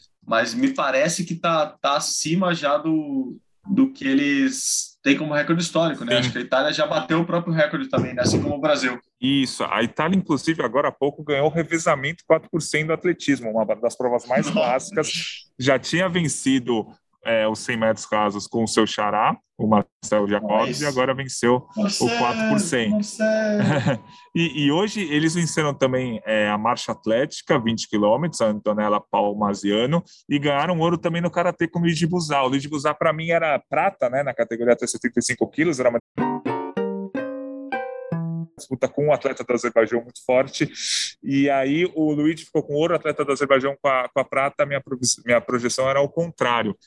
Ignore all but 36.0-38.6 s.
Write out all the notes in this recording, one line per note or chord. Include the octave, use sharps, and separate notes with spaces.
D3 A3 B3 G4 A#5
C#4 F4 F#4 A4 D5 A#5
G3 A#4
C#4 C5 D#5
B4 C5 G5
E3